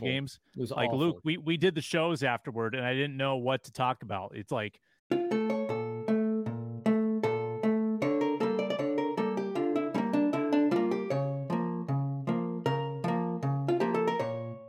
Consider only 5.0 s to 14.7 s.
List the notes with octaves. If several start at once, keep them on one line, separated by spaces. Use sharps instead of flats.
F4
A3 A4
C#5
A#2 A4
A3
A#2
A3
A#2 A4
A3
D3 C#5
A#4
G3 A#3 A4
D5
D5
D3 C#5
A#4
G3 A#3 A4
G4
D3 F4
E4
G3 A#3 C#4
D4
D3 E4
D4
G3 A#3 F4
G4
C#3 C#5
F3 A#3
C#3
F3 A#3
C#3 A#4
F3 A#3
C#3
F4
F3 A#3 G4
A4
A#4
A#2 C#5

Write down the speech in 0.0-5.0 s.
games It was like awful. luke we, we did the shows afterward and i didn't know what to talk about it's like